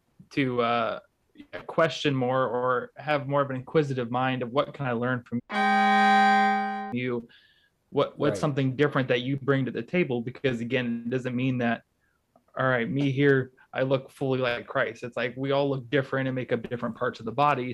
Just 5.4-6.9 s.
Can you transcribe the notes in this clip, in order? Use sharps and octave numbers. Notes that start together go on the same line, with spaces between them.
G#3 G5